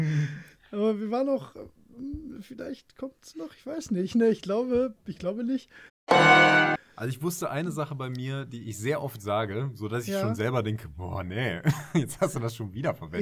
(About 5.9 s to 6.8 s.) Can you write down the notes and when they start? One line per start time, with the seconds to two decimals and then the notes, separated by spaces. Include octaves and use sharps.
6.11 A#2 D#3 F3 G3 F#5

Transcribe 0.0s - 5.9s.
Aber wir waren noch. hm, Vielleicht kommt es noch, ich weiß nicht. Ne, ich glaube, ich glaube nicht.